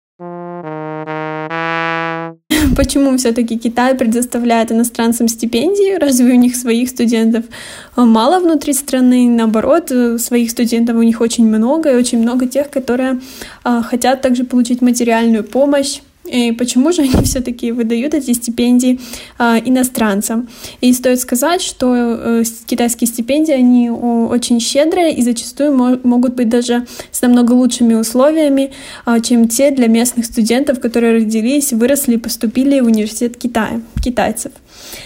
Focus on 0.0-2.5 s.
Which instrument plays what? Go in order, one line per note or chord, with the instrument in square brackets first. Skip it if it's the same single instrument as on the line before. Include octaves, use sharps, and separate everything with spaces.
[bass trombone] F3
D#3
D#3
E3